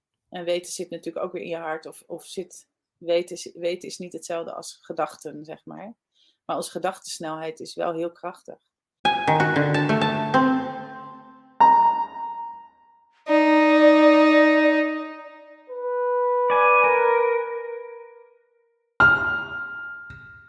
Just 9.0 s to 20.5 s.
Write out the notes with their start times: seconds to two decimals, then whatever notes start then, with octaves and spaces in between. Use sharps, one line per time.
9.05 G#5
9.27 D#3
9.40 F#4
9.56 D3
9.74 A5
9.89 A3
10.01 A5
10.34 C4
11.60 A#5
13.28 D#4 D5
15.70 B4
16.50 D5 G#5
16.84 A#4
19.00 F6